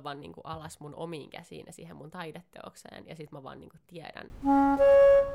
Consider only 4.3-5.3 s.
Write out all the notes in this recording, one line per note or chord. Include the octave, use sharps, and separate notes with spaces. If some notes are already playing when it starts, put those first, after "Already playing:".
C#4
C#5